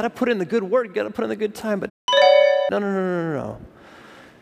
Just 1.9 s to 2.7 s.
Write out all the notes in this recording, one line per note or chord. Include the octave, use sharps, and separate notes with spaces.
C#5 D5 F#5 B5